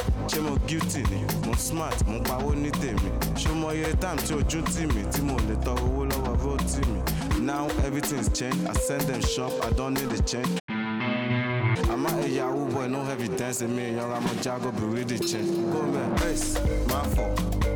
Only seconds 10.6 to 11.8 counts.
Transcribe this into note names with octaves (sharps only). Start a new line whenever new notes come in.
A2
B2
B2
A2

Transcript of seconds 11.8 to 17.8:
I'm a yahoo boy, no evidence in me, young I'm a jago, be really change. Go man, yes, my fault.